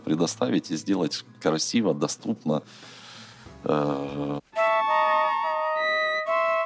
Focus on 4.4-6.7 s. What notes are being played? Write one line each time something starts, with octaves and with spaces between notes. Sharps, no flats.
E5 A5 C#6
D#5 A#5
D#5
B6
E5 C6 C#6